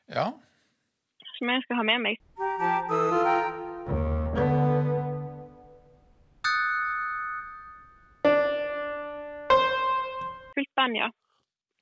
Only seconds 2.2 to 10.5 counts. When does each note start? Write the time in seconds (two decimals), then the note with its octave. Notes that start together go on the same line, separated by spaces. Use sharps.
2.38 G4 A#5
2.59 F3 G4 A5
2.90 E3 A4 D#6 E6
3.11 F4 A4
3.24 G5 A#5
3.86 D#2
4.35 D3 B3
6.44 D#6 E6 F#6 G6 A6 C#7
8.25 D4
9.50 C5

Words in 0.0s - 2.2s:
Ja. Som jeg skal ha med meg.